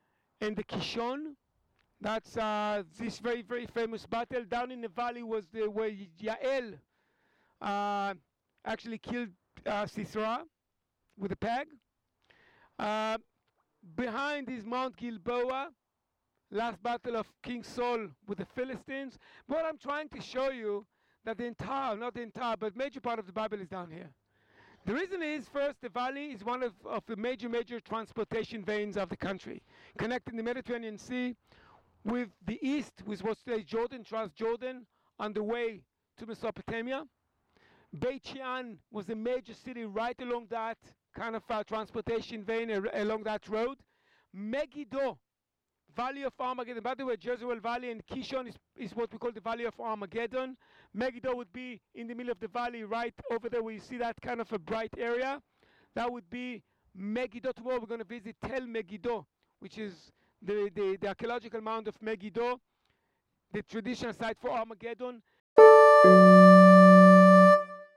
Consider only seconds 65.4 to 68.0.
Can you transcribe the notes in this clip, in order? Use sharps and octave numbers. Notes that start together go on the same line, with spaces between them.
A4 D5
F#3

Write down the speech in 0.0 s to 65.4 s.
and the Kishon. That's uh, this very, very famous battle. Down in the valley was the where Yael uh, actually killed uh, Sisera with a peg. Uh, behind is Mount Gilboa, last battle of King Saul with the Philistines. What I'm trying to show you that the entire, not the entire, but major part of the Bible is down here. The reason is, first, the valley is one of, of the major, major transportation veins of the country, connecting the Mediterranean Sea with the east, with what today Jordan, Transjordan, on the way to Mesopotamia. Beit Shean was a major city right along that kind of uh, transportation vein, along that road. Megiddo Valley of Armageddon. By the way, Jezreel Valley and Kishon is, is what we call the Valley of Armageddon. Megiddo would be in the middle of the valley, right over there where you see that kind of a bright area. That would be Megiddo. Tomorrow we're going to visit Tel Megiddo, which is the, the, the archaeological mound of Megiddo, the traditional site for Armageddon.